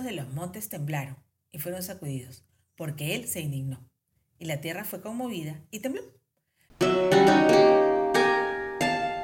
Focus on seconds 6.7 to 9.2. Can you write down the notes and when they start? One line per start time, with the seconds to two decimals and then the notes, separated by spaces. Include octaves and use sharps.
6.81 F#3 E5
7.12 G3 C#4 F#4
7.27 C#4 D#4 G4
7.49 A#3 G4
8.14 G4 A#4 G#5
8.81 F5 A5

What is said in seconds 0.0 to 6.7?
de los montes temblaron y fueron sacudidos, porque él se indignó. Y la tierra fue conmovida y tembló.